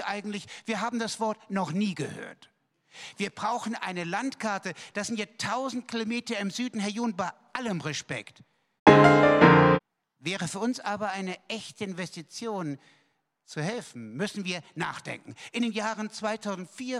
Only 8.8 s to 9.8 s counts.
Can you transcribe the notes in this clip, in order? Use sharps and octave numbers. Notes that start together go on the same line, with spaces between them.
D3 G#3 C4 G#5
F5
D5
F2 D3 F3 C4 A#4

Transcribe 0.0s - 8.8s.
eigentlich? Wir haben das Wort noch nie gehört. Wir brauchen eine Landkarte. Das sind ja tausend Kilometer im Süden, Herr Jun, bei allem Respekt.